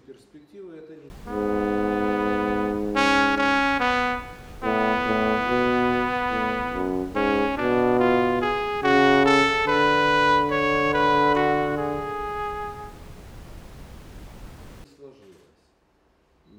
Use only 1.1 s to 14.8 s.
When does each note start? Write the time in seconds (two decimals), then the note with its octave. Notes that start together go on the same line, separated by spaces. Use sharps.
1.27 G#2 B3
2.95 C#4
3.38 C#4
3.79 B3
4.63 A2 B3
5.06 A2
5.47 B2
6.31 A2
6.73 F#2
7.15 G#2 C#4
7.57 B2 D4
7.99 F4
8.41 G#4
8.83 C#3 F#4
9.25 A4
9.67 D3 B4
10.51 C#5
10.93 B4
11.35 F#4
11.77 G#4